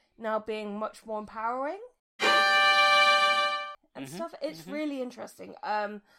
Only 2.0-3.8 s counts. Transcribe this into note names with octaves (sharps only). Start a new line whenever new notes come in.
D5 G5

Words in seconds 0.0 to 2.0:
now being much more empowering